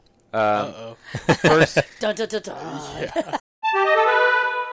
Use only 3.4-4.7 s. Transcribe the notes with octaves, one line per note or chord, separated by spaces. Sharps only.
A5
G4
D#5
A4
B4